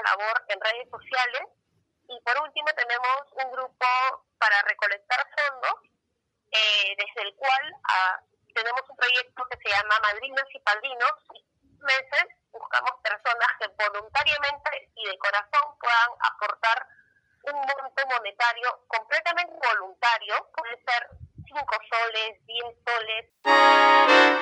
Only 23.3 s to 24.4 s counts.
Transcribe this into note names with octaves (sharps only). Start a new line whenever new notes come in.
C#4 D#4 F4 G#4 C#5 A#5
D4 E4 F#4 A#4 C5 A5